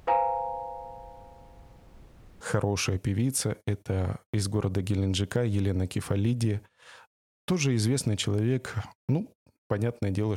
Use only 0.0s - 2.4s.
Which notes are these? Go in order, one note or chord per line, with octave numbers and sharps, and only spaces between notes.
B4 C5 F5 G#5 A#5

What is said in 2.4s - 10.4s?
хорошая певица. Это из города Геленджика Елена Кефалиди. Тоже известный человек, ну, понятное дело,